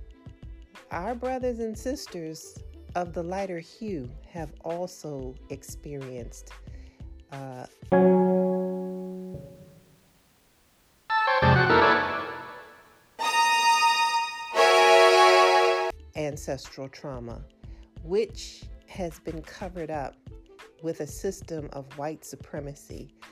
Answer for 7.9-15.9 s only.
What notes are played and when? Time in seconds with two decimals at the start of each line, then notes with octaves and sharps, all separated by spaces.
7.92 F#3 C#4 G#5
11.10 A5 E6
11.27 C5 C#5 G5
11.42 F2 C3 G#3 D5 G5 A5
11.56 F#4 F#5
11.69 A#3 D#4 E4 A4 A#4
11.82 A4 B4 C#5 D5 E5 G#5
13.23 A#5 D#6
14.54 F#4 A#4 C#5 E5 G#5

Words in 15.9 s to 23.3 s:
ancestral trauma, which has been covered up with a system of white supremacy